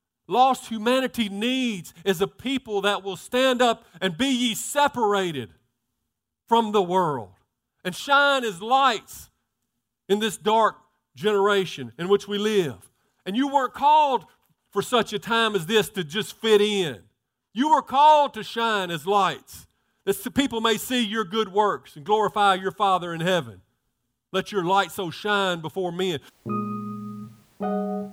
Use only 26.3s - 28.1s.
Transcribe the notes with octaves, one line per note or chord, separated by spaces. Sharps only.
A#2 G#3 D#6
G3 G#4 D#5 F#5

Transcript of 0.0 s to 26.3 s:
lost humanity needs is a people that will stand up and be ye separated from the world and shine as lights in this dark generation in which we live. And you weren't called for such a time as this to just fit in. You were called to shine as lights, that people may see your good works and glorify your Father in heaven. Let your light so shine before men.